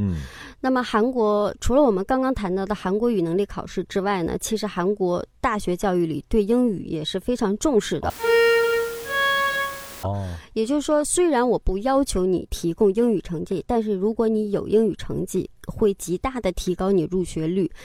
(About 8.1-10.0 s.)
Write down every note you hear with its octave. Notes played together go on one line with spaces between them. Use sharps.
A#4
C#5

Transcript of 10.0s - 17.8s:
哦，也就是说，虽然我不要求你提供英语成绩，但是如果你有英语成绩，会极大的提高你入学率。